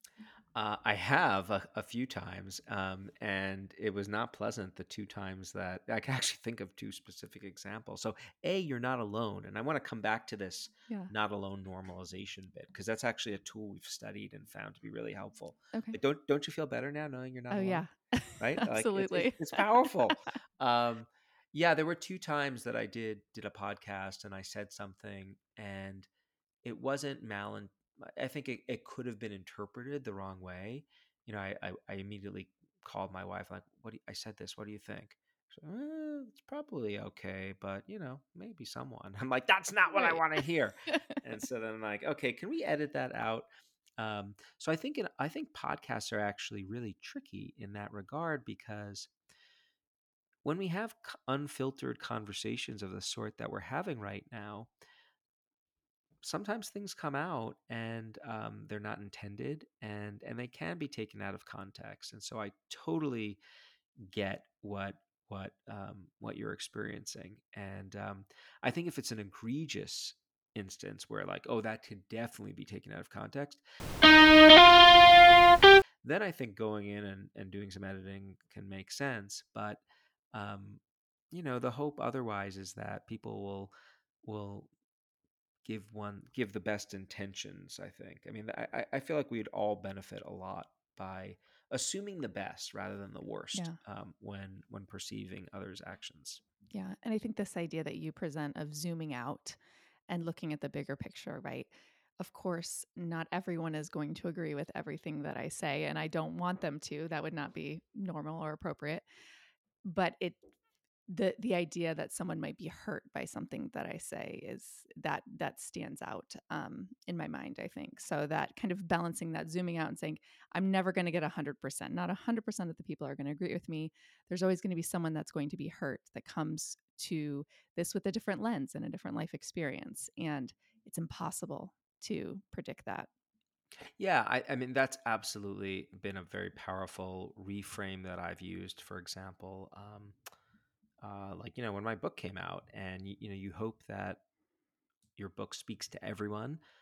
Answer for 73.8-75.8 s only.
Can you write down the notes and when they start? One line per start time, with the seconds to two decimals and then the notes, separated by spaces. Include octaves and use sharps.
74.03 D#4
74.50 D#4
74.57 F4
75.64 G4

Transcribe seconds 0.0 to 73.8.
Uh, I have a, a few times, um, and it was not pleasant the two times that I can actually think of two specific examples. So, A, you're not alone. And I want to come back to this yeah. not alone normalization bit because that's actually a tool we've studied and found to be really helpful. Okay. Like, don't, don't you feel better now knowing you're not oh, alone? yeah. Right? Absolutely. Like, it's, it's, powerful. um, yeah, there were two times that I did did a podcast and I said something and it wasn't malintent I think it, it could have been interpreted the wrong way. You know, I, I, I immediately called my wife, like, what Do you, I said this, what do you think? eh, it's probably okay, but you know, maybe someone. I'm like, that's not what right. I want to hear. and so then I'm like, okay, can we edit that out? Um, so I think in, I think podcasts are actually really tricky in that regard because when we have unfiltered conversations of the sort that we're having right now, sometimes things come out and um, they're not intended and and they can be taken out of context and so i totally get what what um, what you're experiencing and um, i think if it's an egregious instance where like oh that could definitely be taken out of context